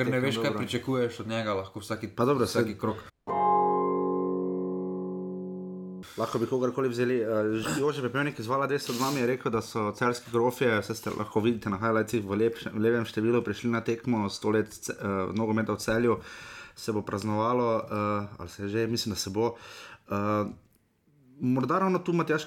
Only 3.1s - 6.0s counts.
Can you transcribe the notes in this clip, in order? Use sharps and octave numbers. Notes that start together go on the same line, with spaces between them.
F#2 C#3 C5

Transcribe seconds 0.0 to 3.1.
Ker ne veš, kaj dobro. pričakuješ od njega, lahko vsaki, Pa dobro, vsaki krok.